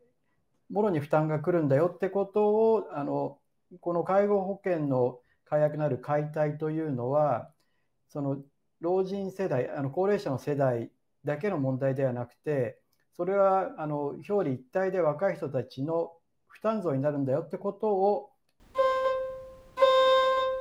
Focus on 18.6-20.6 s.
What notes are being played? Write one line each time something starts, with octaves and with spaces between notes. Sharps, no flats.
C5
C5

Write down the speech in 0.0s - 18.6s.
もろに負担が来るんだよってことをあのこの介護保険の解約なる解体というのはその老人世代あの高齢者の世代だけの問題ではなくて、それはあの表裏一体で若い人たちの負担増になるんだよってことを